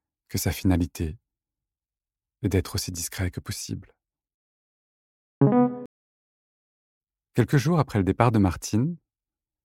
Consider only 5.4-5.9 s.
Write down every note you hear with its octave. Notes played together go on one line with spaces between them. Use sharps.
C#3
G#3
B3